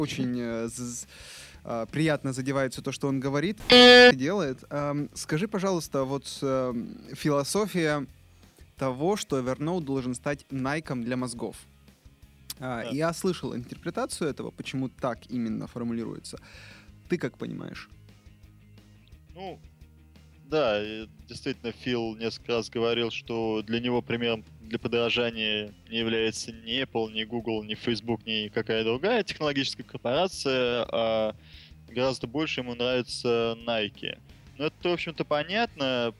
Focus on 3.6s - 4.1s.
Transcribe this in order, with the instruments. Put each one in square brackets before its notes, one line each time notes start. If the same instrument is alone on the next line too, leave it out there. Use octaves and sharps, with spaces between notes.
[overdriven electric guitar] B3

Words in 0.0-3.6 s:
очень э, а, приятно задевает все то, что он говорит